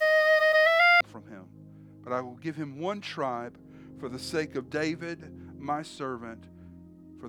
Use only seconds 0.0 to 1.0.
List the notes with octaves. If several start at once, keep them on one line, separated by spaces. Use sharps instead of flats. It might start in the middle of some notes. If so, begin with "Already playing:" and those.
Already playing: D#5
D#5
D#5
E5
F5